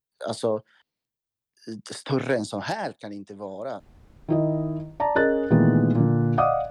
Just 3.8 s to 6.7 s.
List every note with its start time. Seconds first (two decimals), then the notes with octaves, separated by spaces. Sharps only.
4.29 D#3 E4 D#5
5.00 D5 A5 A#5
5.15 C#4 G#4 A#4 D#5 F#6 A6
5.50 A#2 D#3 E3 G#3 A3 B3
5.95 A#2 D3
6.38 D5 D#5 F5 F#5 D6 D#6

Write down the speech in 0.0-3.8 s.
alltså större än så här kan inte vara.